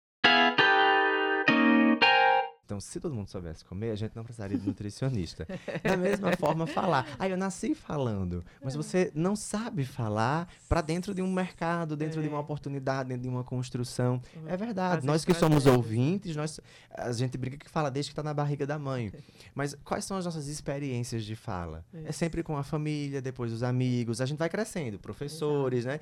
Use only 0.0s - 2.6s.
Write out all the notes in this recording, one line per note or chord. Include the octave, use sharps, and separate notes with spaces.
B3 E4 G#4 F5
D#4 G4 A4 B4 G5
A#3 C#4 D#4 D#5
A#4 C5 G5 G#5 A#5